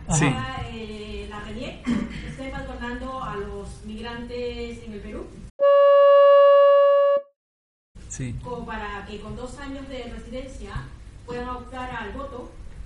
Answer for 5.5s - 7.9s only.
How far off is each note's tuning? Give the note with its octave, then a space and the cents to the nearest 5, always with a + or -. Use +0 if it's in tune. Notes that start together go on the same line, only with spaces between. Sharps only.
C#5 +30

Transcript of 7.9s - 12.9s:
sí. como para que con dos años de residencia puedan optar al voto